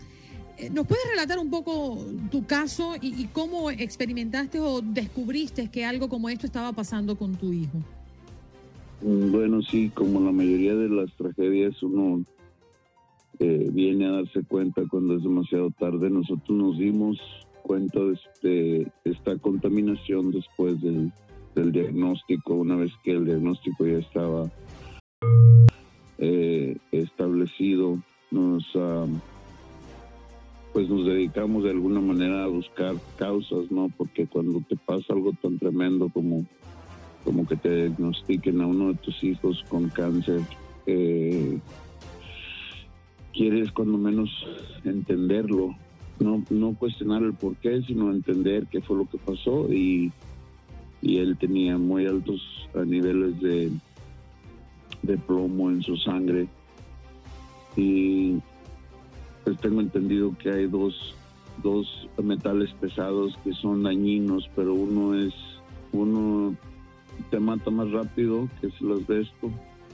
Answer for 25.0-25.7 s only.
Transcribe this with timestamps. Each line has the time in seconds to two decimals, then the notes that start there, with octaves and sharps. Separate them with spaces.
25.22 A#2